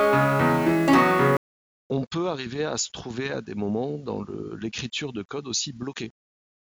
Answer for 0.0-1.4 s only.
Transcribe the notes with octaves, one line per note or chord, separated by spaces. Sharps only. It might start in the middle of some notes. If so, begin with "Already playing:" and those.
Already playing: G#3 C#4
C#3
E2
E3
C#4
E2 F#3 B3
C#3